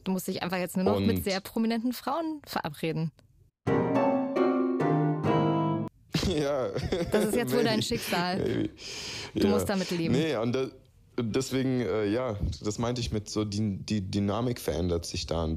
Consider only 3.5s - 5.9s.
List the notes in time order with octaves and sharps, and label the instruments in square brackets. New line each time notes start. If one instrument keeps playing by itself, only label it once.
[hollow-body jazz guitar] B2 F3 G3 G#3 C#4 A#4
A#3 C4 C#5 F#5 A5
C4 F4 F#4 D5
D#3 D4 F4 G4 A4
A2 D#3 G#3 A#3 C4 E4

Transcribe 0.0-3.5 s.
du musst dich einfach jetzt nur noch Und- mit sehr prominenten Frauen verabreden.